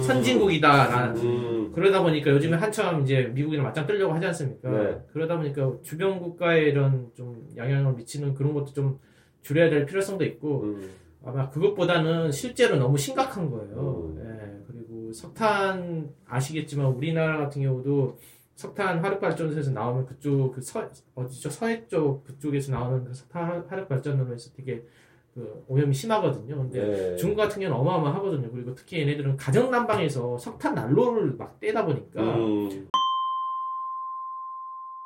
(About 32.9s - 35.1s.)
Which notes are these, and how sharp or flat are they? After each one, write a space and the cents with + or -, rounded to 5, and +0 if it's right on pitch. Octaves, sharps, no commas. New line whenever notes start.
C6 +0